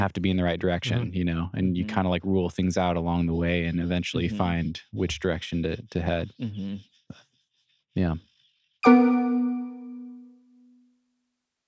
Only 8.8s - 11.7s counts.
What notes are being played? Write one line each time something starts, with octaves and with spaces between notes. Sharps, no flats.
B3 A#4 F#5 D6 D7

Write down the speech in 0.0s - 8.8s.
Mhm. have to be in the right direction, you know, and you Mhm. kind of like rule things out along the way and eventually Mhm. find which direction to, to head. hmm Yeah.